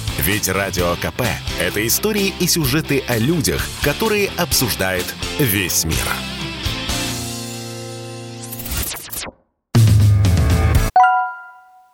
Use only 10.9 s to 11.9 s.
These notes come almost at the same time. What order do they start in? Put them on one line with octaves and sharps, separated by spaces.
F#5 B5 F6